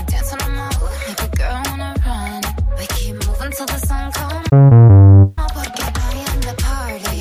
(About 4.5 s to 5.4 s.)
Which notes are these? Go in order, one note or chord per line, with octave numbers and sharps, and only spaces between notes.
C#3
A#2
G2